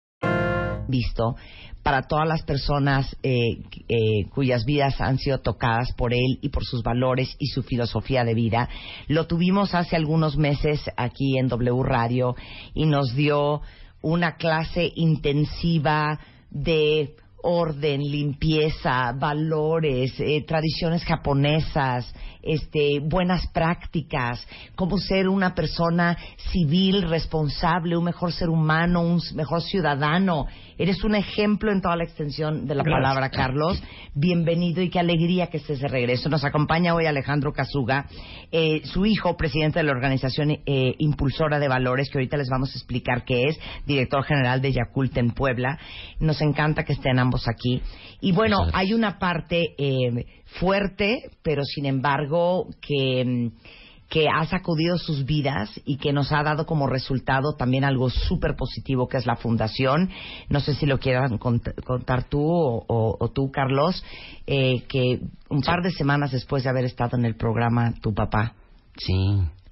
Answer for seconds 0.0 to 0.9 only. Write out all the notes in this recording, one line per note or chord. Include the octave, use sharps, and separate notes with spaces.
A#1 G#2 D#3 F3 E4 F4 C5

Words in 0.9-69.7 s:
visto, para todas las personas eh, eh, cuyas vidas han sido tocadas por él y por sus valores y su filosofía de vida. Lo tuvimos hace algunos meses aquí en W Radio y nos dio una clase intensiva de orden, limpieza, valores, eh, tradiciones japonesas, este, buenas prácticas, cómo ser una persona civil, responsable, un mejor ser humano, un mejor ciudadano. Eres un ejemplo en toda la extensión de la Gracias. palabra, Carlos. Bienvenido y qué alegría que estés de regreso. Nos acompaña hoy Alejandro Casuga, eh, su hijo, presidente de la organización eh, Impulsora de Valores, que ahorita les vamos a explicar qué es, director general de Yakult en Puebla. Nos encanta que estén ambos aquí. Y bueno, hay una parte eh, fuerte, pero sin embargo que mm, que ha sacudido sus vidas y que nos ha dado como resultado también algo súper positivo que es la fundación. No sé si lo quieran cont- contar tú o, o- tú, Carlos, eh, que un par de semanas después de haber estado en el programa tu papá. Sí.